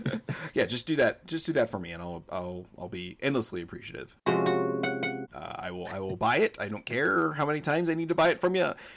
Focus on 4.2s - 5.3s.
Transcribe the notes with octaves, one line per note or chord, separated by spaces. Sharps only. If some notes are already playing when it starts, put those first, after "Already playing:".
C3 F3 G#3 C#4 F#4
F#4
F#5
F#5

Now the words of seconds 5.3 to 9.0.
Uh, I will I will buy it. I don't care how many times I need to buy it from you.